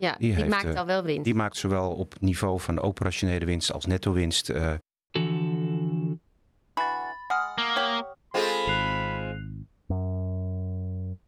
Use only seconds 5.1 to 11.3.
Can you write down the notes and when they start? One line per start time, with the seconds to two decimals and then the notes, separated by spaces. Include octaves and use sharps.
5.15 D3 E3 F3 F#4 A4
6.77 D3 E3 F#4 B5 A6
7.30 G#3 F#5 D#6 F6
7.58 A#3
7.76 G4 C#5
8.34 G#3 C4 F4 G#4 A4 B5
8.67 G#1 F#6 C7 F7
9.90 F#2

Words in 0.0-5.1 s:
Ja, die, die heeft, maakt al wel winst. Die maakt zowel op niveau van operationele winst als netto winst.